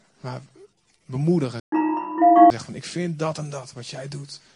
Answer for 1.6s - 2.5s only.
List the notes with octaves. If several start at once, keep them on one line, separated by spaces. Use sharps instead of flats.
D#4 F4 A#5 B5
B5
E4 F5
D#4 F4 F5 C#6